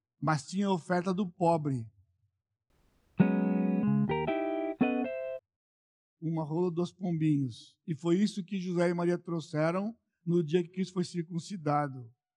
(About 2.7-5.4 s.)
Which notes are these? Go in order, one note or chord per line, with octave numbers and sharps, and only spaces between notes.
F#3 G#3 B3 C#4
C#3 G#3
D#2 G4 A#4
D#4 E4 G4 E5
B3 C#4 A4 B4 D#5 F#5
C5 E5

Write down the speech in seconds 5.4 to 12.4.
Uma rola dos pombinhos. E foi isso que José e Maria trouxeram no dia que Cristo foi circuncidado,